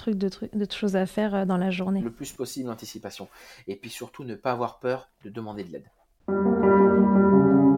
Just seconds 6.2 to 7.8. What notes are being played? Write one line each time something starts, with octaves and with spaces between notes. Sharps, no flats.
G3
A#3
G3
G3
G3
G3
C#3
C#3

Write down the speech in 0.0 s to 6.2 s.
trucs, de, trucs, de choses à faire euh, dans la journée. Le plus possible l'anticipation. Et puis surtout ne pas avoir peur de demander de l'aide.